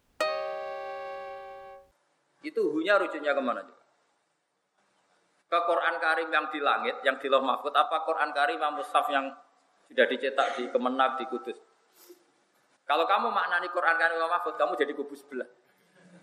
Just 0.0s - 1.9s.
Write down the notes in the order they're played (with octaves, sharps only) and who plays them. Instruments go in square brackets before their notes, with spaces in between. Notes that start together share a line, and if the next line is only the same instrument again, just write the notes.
[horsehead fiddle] G4 C#5 [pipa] D#5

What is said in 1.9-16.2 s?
Itu hunya rujuknya ke mana coba? Ke Quran Karim yang di langit, yang di Loh Mahfud, apa Quran Karim yang mushaf yang sudah dicetak di Kemenang di Kudus? Kalau kamu maknani Quran Karim Loh Mahfud, kamu jadi kubu sebelah.